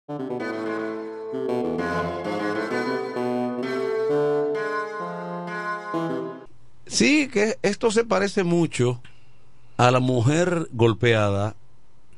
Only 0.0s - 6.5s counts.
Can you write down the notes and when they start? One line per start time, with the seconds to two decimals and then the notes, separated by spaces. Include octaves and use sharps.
0.09 D3
0.19 C3
0.30 B2
0.40 A2 B3
0.53 A3
0.66 G#3
0.79 A3
1.33 C3
1.48 B2
1.63 E2
1.78 F2 G#3
1.91 E3
2.02 F3
2.24 G#2 F3
2.39 G#2 G#3
2.55 A2 A3
2.70 B2 B3
2.86 C3
3.16 B2
3.58 B2
3.62 C3 A3
4.09 D3
4.55 G#3
5.00 F3
5.47 G#3
5.93 E3
6.09 C3